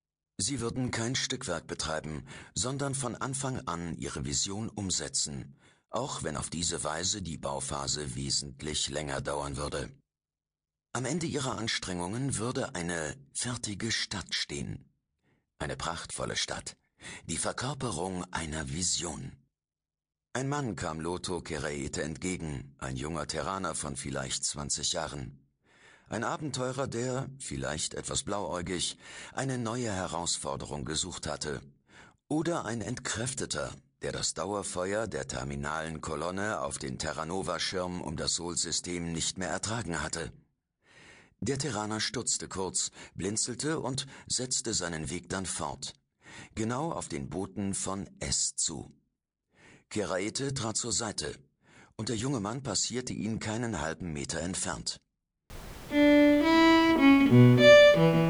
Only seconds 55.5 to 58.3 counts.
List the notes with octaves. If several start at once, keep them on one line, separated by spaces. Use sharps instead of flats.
D4
E4
C#4
B2
D5
E3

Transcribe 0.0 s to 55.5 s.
Sie würden kein Stückwerk betreiben, sondern von Anfang an ihre Vision umsetzen, auch wenn auf diese Weise die Bauphase wesentlich länger dauern würde. Am Ende ihrer Anstrengungen würde eine fertige Stadt stehen. Eine prachtvolle Stadt, die Verkörperung einer Vision. Ein Mann kam Lotho Keraete entgegen, ein junger Terraner von vielleicht 20 Jahren. Ein Abenteurer, der, vielleicht etwas blauäugig, eine neue Herausforderung gesucht hatte. Oder ein Entkräfteter, der das Dauerfeuer der terminalen Kolonne auf den Terranova-Schirm um das Sol-System nicht mehr ertragen hatte. Der Terraner stutzte kurz, blinzelte und setzte seinen Weg dann fort, genau auf den Boten von S zu. Keraete trat zur Seite, und der junge Mann passierte ihn keinen halben Meter entfernt.